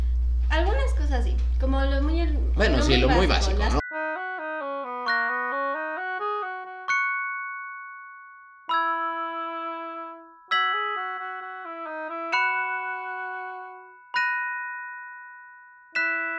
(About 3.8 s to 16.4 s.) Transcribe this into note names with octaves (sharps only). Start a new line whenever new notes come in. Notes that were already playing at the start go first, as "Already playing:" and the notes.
Already playing: F#6 B6
D#4
F#4
D#4
C#4
B3
A#3 C#6 F#6 A#6
B3
C#4
D#4
F#4
G#4
F#4
F#4
C#6 F#6 C#7
E4 B5 E6 G#6
F#4 E6 G#6 B6 F#7
G#4
F#4
F#4
F#4
E4
D#4
E4
F#4 B5 F#6 C#7 E7
B5 F#6 A#6 D#7
E4 F#6 B6 E7